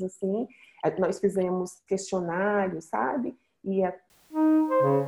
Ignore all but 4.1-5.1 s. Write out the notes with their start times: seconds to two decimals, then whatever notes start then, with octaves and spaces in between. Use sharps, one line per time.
4.33 D#4
4.70 C5
4.82 C#3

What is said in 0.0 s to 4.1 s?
assim, nós fizemos questionários, sabe? E a,